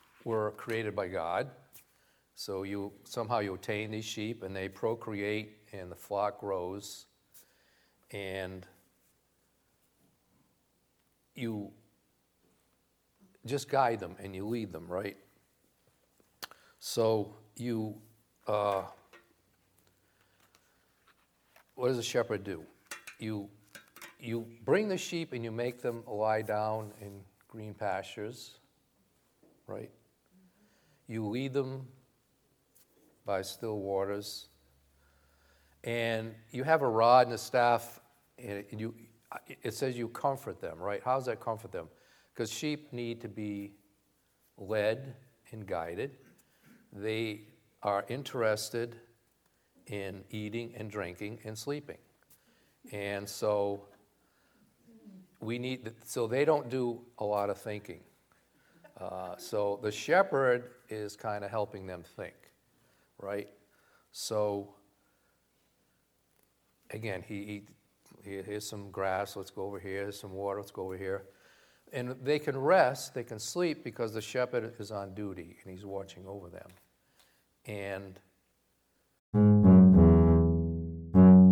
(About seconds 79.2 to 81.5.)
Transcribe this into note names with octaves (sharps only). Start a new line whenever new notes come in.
G#2
F#2
E2
F#2